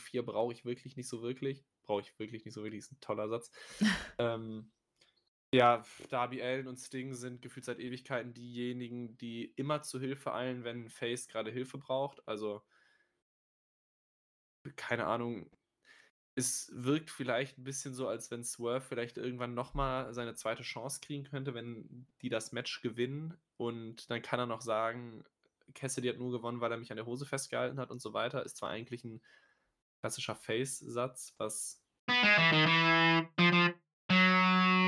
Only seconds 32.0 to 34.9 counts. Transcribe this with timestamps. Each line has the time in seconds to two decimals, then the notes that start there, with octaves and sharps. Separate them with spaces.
32.09 B3
32.23 G#3
32.38 E3
32.52 D#3
32.66 E3
33.39 F3
33.52 F3
34.10 F#3